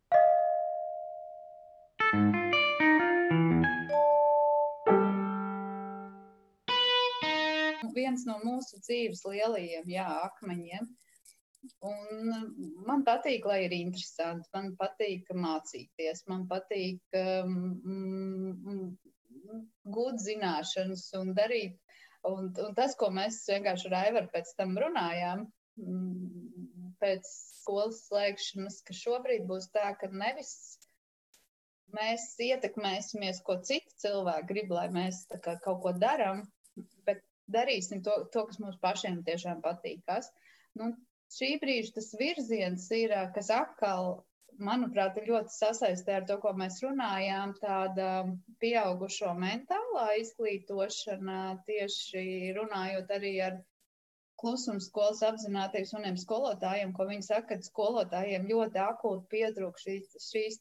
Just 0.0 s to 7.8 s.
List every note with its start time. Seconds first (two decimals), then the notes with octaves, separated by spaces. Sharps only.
0.12 D#5 F5
2.00 A4
2.13 G#2
2.34 F4
2.53 D5
2.80 D#4
2.99 F4
3.31 E3
3.51 E2
3.64 G#5
3.89 D5 A5
4.86 G3 G4 A4
6.70 B4
7.23 D#4